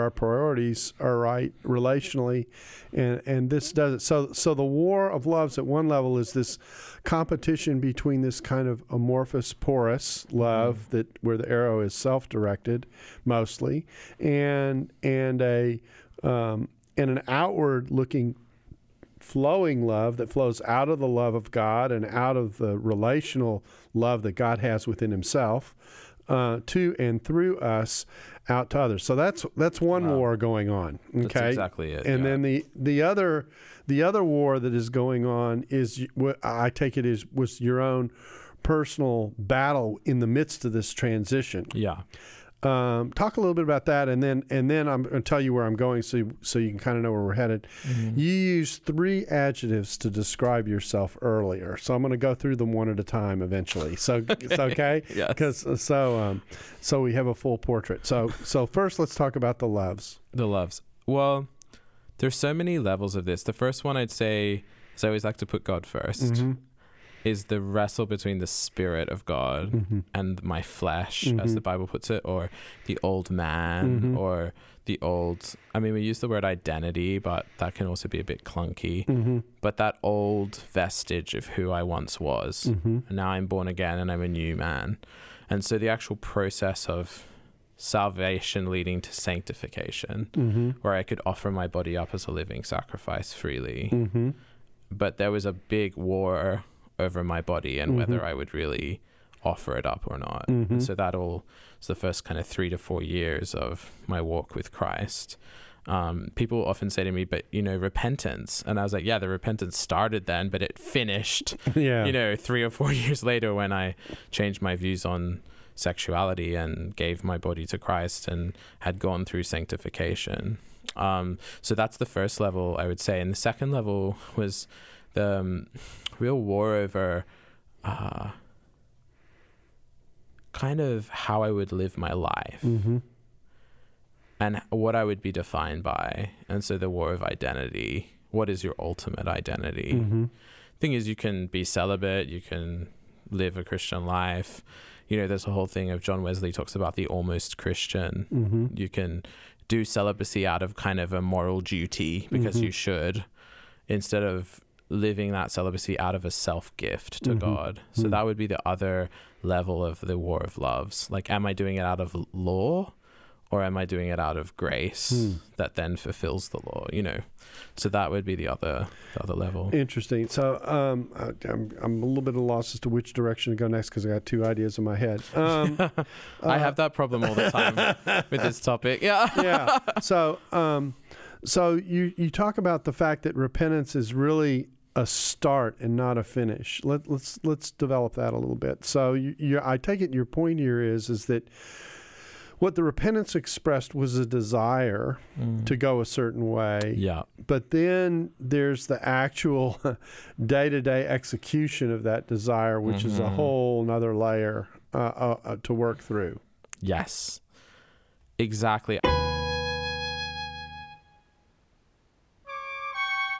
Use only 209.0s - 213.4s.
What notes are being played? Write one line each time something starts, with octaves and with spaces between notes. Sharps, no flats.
D#2 C3 B4 G#5
C#5 D6
G5 C#6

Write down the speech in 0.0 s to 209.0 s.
our priorities are right relationally, and and this does it. So, so the war of loves at one level is this competition between this kind of amorphous, porous love that where the arrow is self-directed mostly, and and a um, and an outward-looking flowing love that flows out of the love of God and out of the relational love that God has within Himself uh, to and through us out to others. So that's that's one Wow. war going on. Okay, That's exactly it, And yeah. then the the other the other war that is going on is what I take it is was your own personal battle in the midst of this transition. yeah. Um, talk a little bit about that, and then and then I'm going to tell you where I'm going, so so you can kind of know where we're headed. Mm-hmm. You used three adjectives to describe yourself earlier, so I'm going to go through them one at a time eventually. So it's okay, Yes. Because so um, so we have a full portrait. So so first, let's talk about the loves. The loves. Well, there's so many levels of this. The first one I'd say is I always like to put God 1st Mm-hmm. Is the wrestle between the spirit of God and my flesh, as the Bible puts it, or the old man, Mm-hmm. or the old. I mean, we use the word identity, but that can also be a bit clunky. Mm-hmm. But that old vestige of who I once was. Mm-hmm. And now I'm born again and I'm a new man. And so the actual process of salvation leading to sanctification, Mm-hmm. where I could offer my body up as a living sacrifice freely. Mm-hmm. But there was a big war over my body and whether I would really offer it up or not. Mm-hmm. And so that all was the first kind of three to four years of my walk with Christ. Um, people often say to me, but you know, repentance. And I was like, yeah, the repentance started then, but it finished Yeah, you know, three or four years later when I changed my views on sexuality and gave my body to Christ and had gone through sanctification. Um, so that's the first level, I would say. And the second level was the um, real war over uh, kind of how I would live my life Mm-hmm. and what I would be defined by. And so the war of identity. What is your ultimate identity? Mm-hmm. Thing is, you can be celibate, you can live a Christian life. You know, there's a whole thing of John Wesley talks about the almost Christian. Mm-hmm. You can do celibacy out of kind of a moral duty because Mhm. you should, instead of living that celibacy out of a self gift to Mhm. God. So Mhm. that would be the other level of the war of loves. Like, am I doing it out of law? Or am I doing it out of grace Hmm. that then fulfills the law? You know, so that would be the other the other level. Interesting. So um, I, I'm, I'm a little bit at a loss as to which direction to go next because I got two ideas in my head. Um, I have that problem all the time with this topic. Yeah. yeah. So, um, so you you talk about the fact that repentance is really a start and not a finish. Let, let's let's develop that a little bit. So, you, you, I take it your point here is is that what the repentance expressed was a desire to go a certain way, Yeah. but then there's the actual day to day execution of that desire, which is a Mhm. whole nother layer uh, uh, uh, to work through. Yes. Exactly.